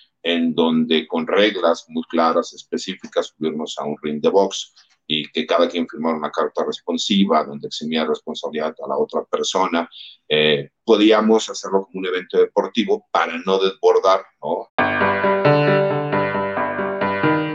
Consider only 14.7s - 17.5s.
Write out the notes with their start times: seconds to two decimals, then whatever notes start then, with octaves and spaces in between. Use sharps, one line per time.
14.78 G1
15.01 G2
15.23 G3
15.45 D3
15.67 G3
15.90 D3
16.12 G2
16.34 G2
16.57 G1
16.78 G3
17.01 G2
17.23 D#3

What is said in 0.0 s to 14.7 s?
en donde con reglas muy claras, específicas, subirnos a un ring de box y que cada quien firmara una carta responsiva donde eximía responsabilidad a la otra persona. Eh, podíamos hacerlo como un evento deportivo para no desbordar ¿no?